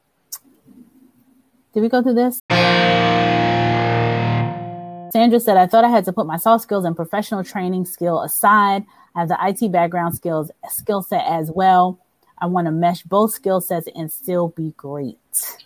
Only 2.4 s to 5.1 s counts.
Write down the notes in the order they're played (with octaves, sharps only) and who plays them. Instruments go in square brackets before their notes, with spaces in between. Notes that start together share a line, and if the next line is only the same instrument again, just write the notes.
[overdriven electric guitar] A#2 D#3 [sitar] F3